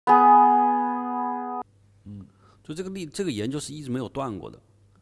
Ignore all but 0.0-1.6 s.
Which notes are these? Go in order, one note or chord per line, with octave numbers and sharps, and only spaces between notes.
B3 G#4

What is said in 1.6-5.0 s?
嗯，就这个历这个研究是一直没有断过的，